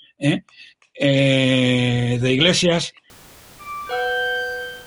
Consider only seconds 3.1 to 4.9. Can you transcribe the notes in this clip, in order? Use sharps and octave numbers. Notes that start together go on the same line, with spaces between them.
D6
B4 F#5 E6 G6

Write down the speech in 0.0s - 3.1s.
de iglesias,